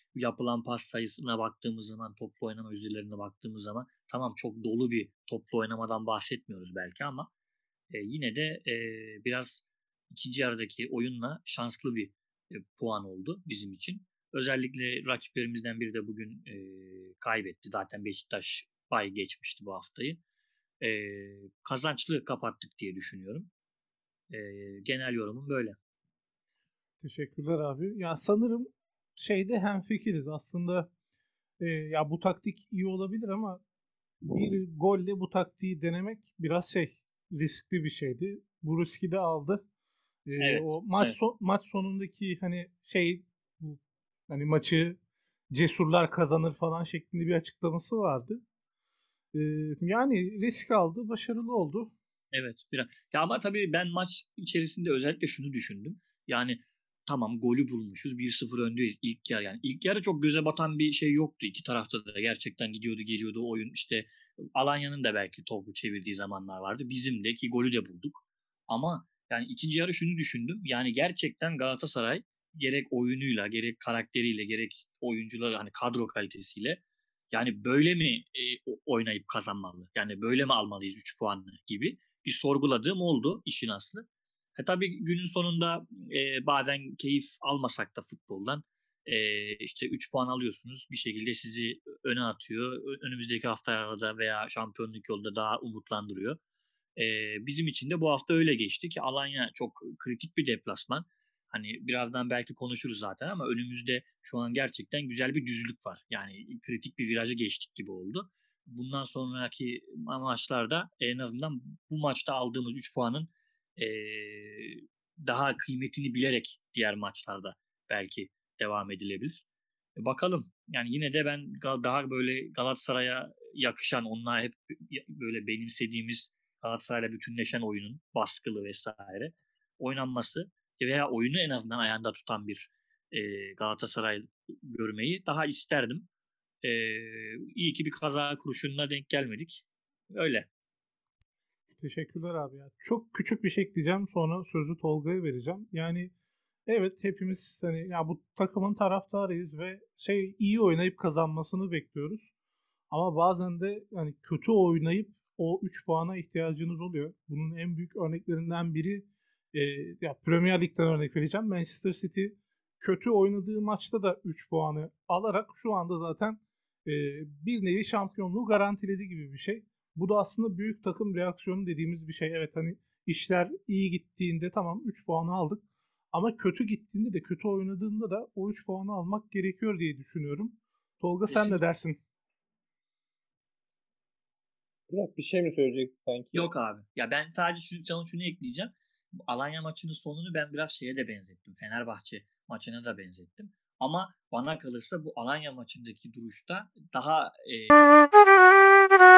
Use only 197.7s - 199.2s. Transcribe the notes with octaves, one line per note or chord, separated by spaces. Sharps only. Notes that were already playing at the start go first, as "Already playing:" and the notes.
Already playing: D4
G#4
G4
F#4
G4
G4
F#4